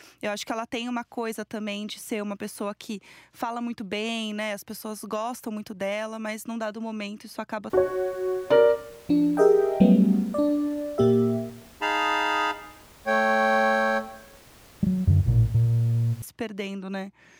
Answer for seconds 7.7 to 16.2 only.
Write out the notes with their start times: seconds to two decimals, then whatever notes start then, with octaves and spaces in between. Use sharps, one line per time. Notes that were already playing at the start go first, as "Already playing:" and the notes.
7.73 F#4 C#5
8.50 A#4 D5
9.09 F3 D4
9.37 G4 G#4 A#4 D#5 E5 G5
9.80 F#3 G3 A3 B3 C#4
10.34 D4 D5
10.98 A#2 A#3 G4 E5
11.81 D#4 G#4 F5 A5 B5
13.07 A3 C#5 G5
14.83 F#3 G3
15.07 F#2 D3
15.26 A1 A#2
15.54 A#2